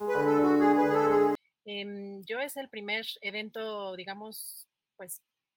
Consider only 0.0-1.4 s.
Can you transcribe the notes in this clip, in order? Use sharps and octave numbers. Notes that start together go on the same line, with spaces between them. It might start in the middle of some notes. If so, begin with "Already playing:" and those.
Already playing: G#3
B4
D3
A4
D4
F#4
G#3 G#4
D3 B4
G#4
A4
G#3 G#4